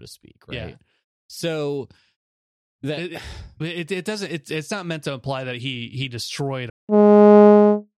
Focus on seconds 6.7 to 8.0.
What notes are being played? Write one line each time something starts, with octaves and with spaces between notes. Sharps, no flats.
G#3